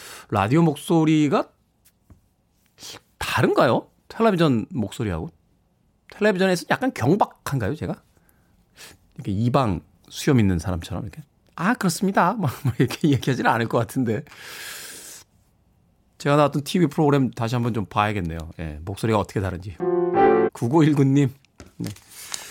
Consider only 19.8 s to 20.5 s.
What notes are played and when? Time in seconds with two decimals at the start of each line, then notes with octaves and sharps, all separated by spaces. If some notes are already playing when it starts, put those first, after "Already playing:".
Already playing: F3 F#4
20.14 A2 F3 A3 C#4 F#4 G4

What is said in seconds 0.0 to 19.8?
라디오 목소리가 다른가요? 텔레비전 목소리하고? 텔레비전에서 약간 경박한가요, 제가? 이렇게 이방 수염 있는 사람처럼 이렇게 아 그렇습니다. 막 이렇게 얘기하지는 않을 것 같은데 제가 나왔던 TV 프로그램 다시 한번 좀 봐야겠네요. 예, 목소리가 어떻게 다른지.